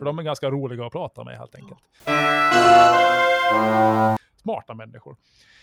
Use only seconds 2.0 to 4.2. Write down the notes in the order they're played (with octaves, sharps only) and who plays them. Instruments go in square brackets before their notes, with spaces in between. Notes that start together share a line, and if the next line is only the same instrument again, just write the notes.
[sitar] D3 [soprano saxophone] E5
[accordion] B2 E6 F#6 [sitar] F4
[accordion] C5 F5 [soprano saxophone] C6
[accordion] A2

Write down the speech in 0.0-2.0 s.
För de är ganska roliga att prata med helt enkelt.